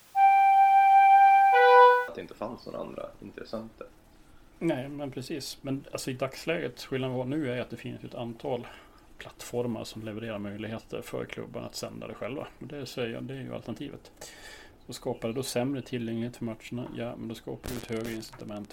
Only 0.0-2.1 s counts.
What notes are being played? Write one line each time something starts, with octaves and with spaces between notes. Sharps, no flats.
G5
B4